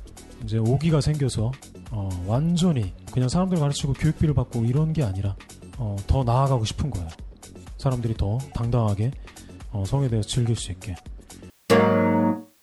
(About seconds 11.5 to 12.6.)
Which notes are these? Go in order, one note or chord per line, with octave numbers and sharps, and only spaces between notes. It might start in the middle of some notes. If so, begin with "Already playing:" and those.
G#2 F#3 A#3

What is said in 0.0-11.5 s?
이제 오기가 생겨서 어, 완전히 그냥 사람들 가르치고 교육비를 받고 이런 게 아니라 어, 더 나아가고 싶은 거예요. 사람들이 더 당당하게 어, 성에 대해서 즐길 수 있게